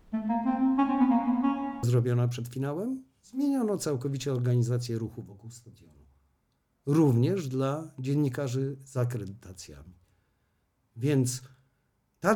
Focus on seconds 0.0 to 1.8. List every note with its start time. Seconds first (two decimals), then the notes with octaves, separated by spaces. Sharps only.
0.13 A3
0.29 A#3
0.45 C4
0.78 C#4
0.89 C4
1.00 B3
1.11 A#3
1.27 B3
1.43 C#4